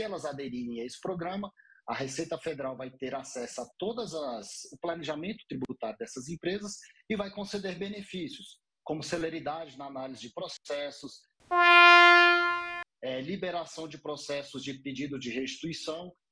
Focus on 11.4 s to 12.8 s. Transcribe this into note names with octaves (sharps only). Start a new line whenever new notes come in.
F4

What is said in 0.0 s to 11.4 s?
elas aderirem a esse programa, a Receita Federal vai ter acesso a todas as o planejamento tributário dessas empresas e vai conceder benefícios, como celeridade na análise de processos,